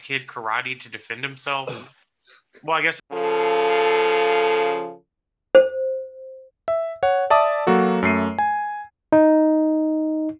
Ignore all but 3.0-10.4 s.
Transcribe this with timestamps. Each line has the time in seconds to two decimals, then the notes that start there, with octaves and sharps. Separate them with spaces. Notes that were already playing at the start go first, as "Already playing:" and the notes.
3.12 C#3 F3 A4
5.55 C5
6.68 E5
7.03 C#5 F#5
7.30 D5 E5 A5 D6 D#6
7.67 F#3 A#3 F#4 A4
8.02 F#2 A3 C7 D#7
8.39 G#5
9.12 D#4